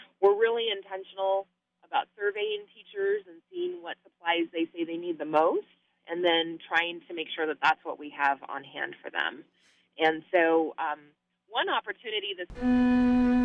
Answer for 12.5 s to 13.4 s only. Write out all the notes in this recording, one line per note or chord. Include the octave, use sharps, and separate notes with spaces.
B3